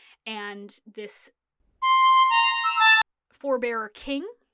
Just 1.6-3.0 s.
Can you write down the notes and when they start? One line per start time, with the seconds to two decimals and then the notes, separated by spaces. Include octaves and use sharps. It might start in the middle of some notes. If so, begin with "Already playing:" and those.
1.82 C6
2.30 A#5
2.64 E6
2.79 A5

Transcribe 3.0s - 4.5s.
forebearer king,